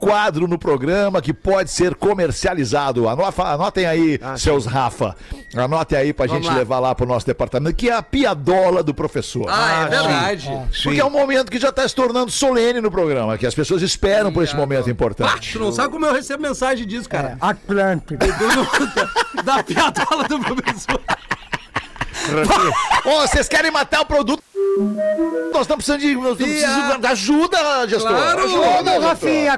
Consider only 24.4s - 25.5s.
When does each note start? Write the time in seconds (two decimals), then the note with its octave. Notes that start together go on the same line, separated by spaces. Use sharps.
24.56 G4
24.78 G#3
24.96 D#5
25.17 E4
25.33 B4